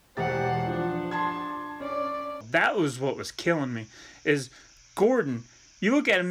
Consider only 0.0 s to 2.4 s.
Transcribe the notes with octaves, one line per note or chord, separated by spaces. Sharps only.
E1 G4 C5 F#5 A6
F3 D4
A5 C6 G#6
C#4 D5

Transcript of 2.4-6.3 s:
That was what was killing me. Is Gordon? You look at him.